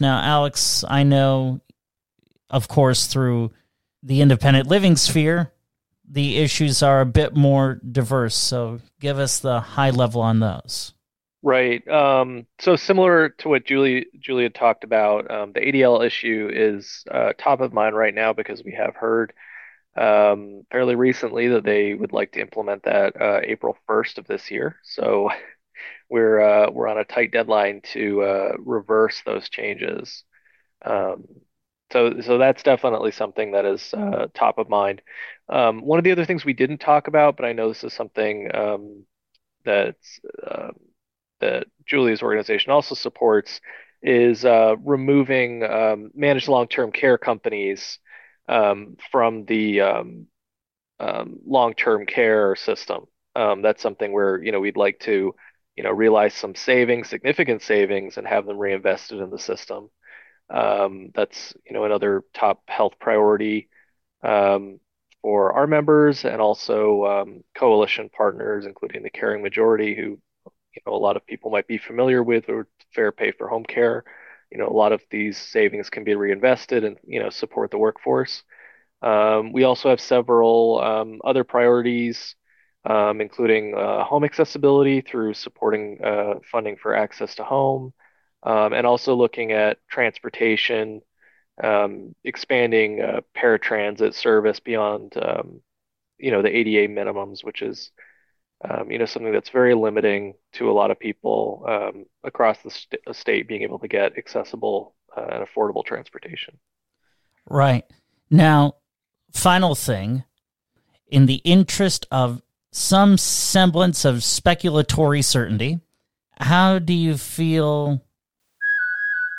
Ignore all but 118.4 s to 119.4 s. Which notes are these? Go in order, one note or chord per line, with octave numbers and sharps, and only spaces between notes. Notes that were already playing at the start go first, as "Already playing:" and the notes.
G#6
F#6
G#6
F#6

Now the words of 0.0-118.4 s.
Now, Alex, I know, of course, through the independent living sphere, the issues are a bit more diverse. So give us the high level on those. Right. Um, so similar to what Julie Julia talked about, um, the ADL issue is uh, top of mind right now because we have heard um, fairly recently that they would like to implement that uh, April 1st of this year. So we're uh, we're on a tight deadline to uh, reverse those changes. Um, so so that's definitely something that is uh, top of mind. Um, one of the other things we didn't talk about, but I know this is something um, that's uh, that Julia's organization also supports, is uh, removing um, managed long-term care companies um, from the um, long-term care system. that's something where you know we'd like to you know realize some savings, significant savings, and have them reinvested in the system. That's you know another top health priority. Um, for our members and also um, coalition partners, including the Caring Majority, who you know a lot of people might be familiar with, or Fair Pay for Home Care. You know, a lot of these savings can be reinvested and you know support the workforce. Um, we also have several um, other priorities, um, including uh, home accessibility through supporting uh, funding for access to home, um, and also looking at transportation um, expanding uh, paratransit service beyond, um, you know, the ADA minimums, which is, um, you know, something that's very limiting to a lot of people um, across the st- state being able to get accessible uh, and affordable transportation. Right. Now, final thing, in the interest of some semblance of speculatory certainty, how do you feel,